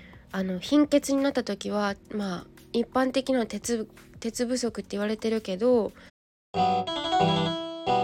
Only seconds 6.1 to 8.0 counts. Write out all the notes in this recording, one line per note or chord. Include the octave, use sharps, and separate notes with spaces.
G2 F#3 B3
E4
D4
E4
F#4
G2 E3 G3
E4
D4
E4
B2 G3 B3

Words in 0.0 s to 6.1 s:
あの貧血になった時はまあ一般的な鉄鉄不足って言われてるけど